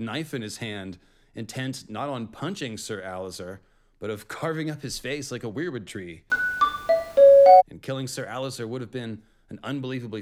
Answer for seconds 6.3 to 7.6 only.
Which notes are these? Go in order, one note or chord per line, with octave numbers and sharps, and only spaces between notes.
F#6
D6
E5
C#5
F#5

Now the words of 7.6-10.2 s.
and killing Sir Alistair would have been an unbelievably